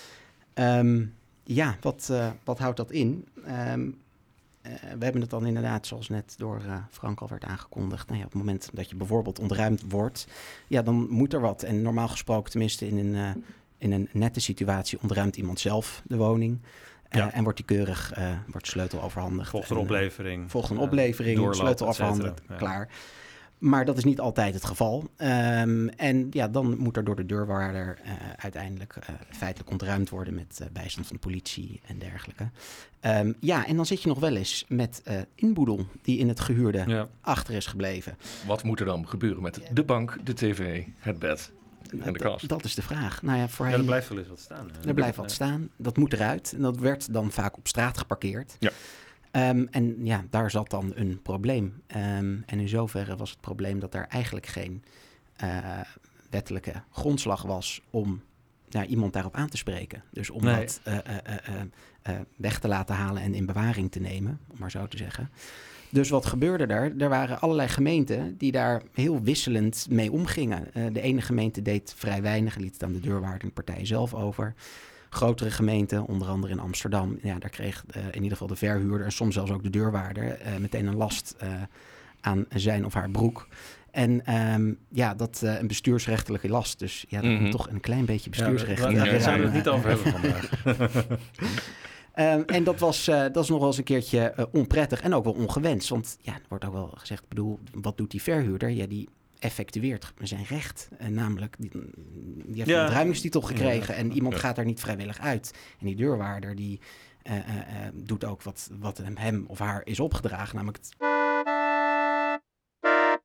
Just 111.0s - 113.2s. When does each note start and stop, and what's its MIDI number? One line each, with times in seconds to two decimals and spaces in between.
111.01 111.41 62
111.01 111.41 71
111.46 112.35 62
111.46 112.35 76
111.46 112.35 81
112.84 113.14 63
112.84 113.14 65
112.84 113.14 70
112.84 113.14 74
112.84 113.14 76
112.84 113.14 77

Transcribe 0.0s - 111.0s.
Ehm, ja, wat, wat houdt dat in? Eh, we hebben het dan inderdaad, zoals net door eh, Frank al werd aangekondigd. Nou ja, op het moment dat je bijvoorbeeld ontruimd wordt, ja, dan moet er wat. En normaal gesproken, tenminste in een, eh, in een nette situatie, ontruimt iemand zelf de woning. Eh, Ja. en wordt die keurig, eh, wordt sleutel overhandigd. Volgt een En, eh, oplevering. volgt een eh, oplevering, sleutel afgehandeld, Ja. klaar. Maar dat is niet altijd het geval. Ehm, en ja, dan moet er door de deurwaarder eh, uiteindelijk eh, feitelijk ontruimd worden met eh, bijstand van de politie en dergelijke. Ehm, ja, en dan zit je nog wel eens met eh inboedel die in het gehuurde Ja. achter is gebleven. Wat moet er dan gebeuren met de bank, de tv, het bed en de Dat- kast? Dat is de vraag. Nou ja, er blijft wel eens wat staan. hè. Er blijft wat staan. Dat moet eruit. En dat werd dan vaak op straat geparkeerd. Ja. Ehm, en ja, daar zat dan een probleem. Ehm, en in zoverre was het probleem dat er eigenlijk geen eh, wettelijke grondslag was om nou, iemand daarop aan te spreken. Dus om Nee. dat eh, eh, weg te laten halen en in bewaring te nemen, om maar zo te zeggen. Dus wat gebeurde er? Er waren allerlei gemeenten die daar heel wisselend mee omgingen. De ene gemeente deed vrij weinig, liet het aan de deurwaarder en de partij zelf over. Grotere gemeenten, onder andere in Amsterdam, ja, daar kreeg eh, in ieder geval de verhuurder en soms zelfs ook de deurwaarder eh, meteen een last eh, aan zijn of haar broek. En ehm, ja, dat eh, een bestuursrechtelijke last. Dus ja, dat moet toch een klein beetje bestuursrecht. daar- in daar ja, zitten. gaan we het niet over hebben vandaag. Ehm, en dat, was, eh, dat is nog wel eens een keertje onprettig en ook wel ongewenst. Want ja, er wordt ook wel gezegd, ik bedoel, wat doet die verhuurder? Ja, die effectueert zijn recht. En namelijk, die, die heeft Ja. een ontruimingstitel gekregen Ja. en iemand Ja. gaat daar niet vrijwillig uit. En die deurwaarder die eh, eh, eh, doet ook wat, wat hem, of haar is opgedragen, namelijk